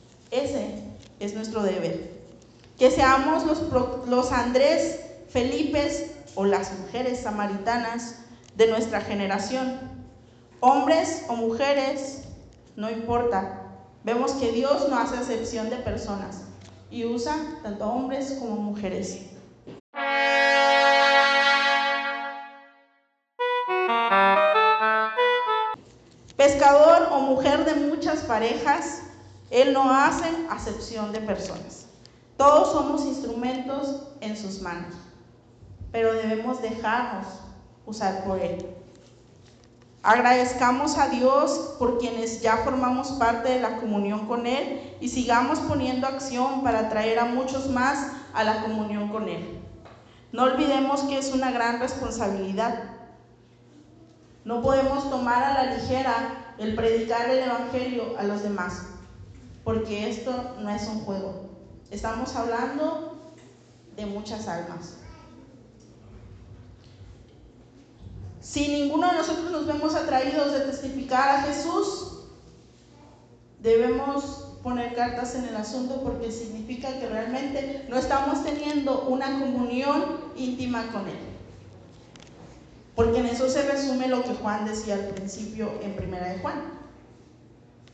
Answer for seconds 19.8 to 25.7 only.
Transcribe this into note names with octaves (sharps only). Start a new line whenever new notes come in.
A#3 C#4
B4
F#4
A#3
G3
D#5
A4
A3
B4
A4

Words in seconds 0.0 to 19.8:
Ese es nuestro deber. Que seamos los, los Andrés, Felipes o las mujeres samaritanas de nuestra generación. Hombres o mujeres, no importa. Vemos que Dios no hace excepción de personas y usa tanto hombres como mujeres.